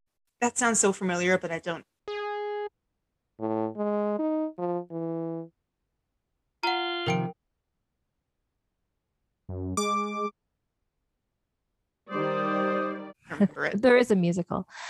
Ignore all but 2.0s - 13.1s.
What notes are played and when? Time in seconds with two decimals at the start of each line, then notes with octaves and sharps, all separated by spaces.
2.08 G#4
3.40 A2
3.77 G#3
4.19 D#4
4.58 F3
4.91 E3
6.63 F4 F#5 A#5
7.06 C3 D#3 F3 A#4 G5 D7
9.49 F#2
9.77 G#3 D6
12.11 D#3 G3 C5 D5 D#6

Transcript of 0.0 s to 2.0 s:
That sounds so familiar, but I don't